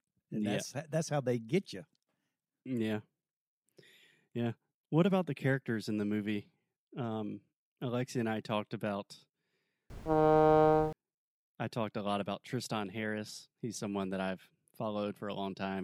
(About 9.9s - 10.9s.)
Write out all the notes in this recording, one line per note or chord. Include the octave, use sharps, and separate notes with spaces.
D#3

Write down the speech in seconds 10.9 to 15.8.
I talked a lot about Tristan Harris. He's someone that I've followed for a long time.